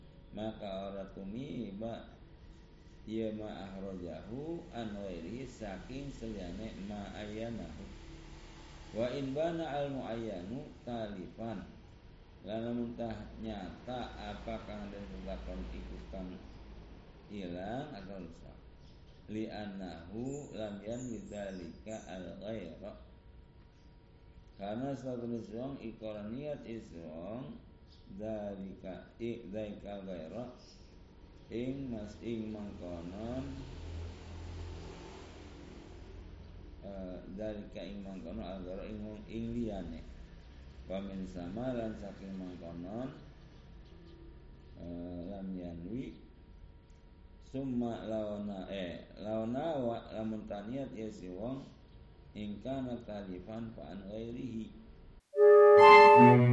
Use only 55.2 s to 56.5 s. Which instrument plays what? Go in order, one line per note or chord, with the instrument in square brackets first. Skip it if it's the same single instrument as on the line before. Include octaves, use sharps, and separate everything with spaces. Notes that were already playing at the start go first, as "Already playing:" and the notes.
[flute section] G#4 D5
[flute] A5 [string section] C6
[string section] B2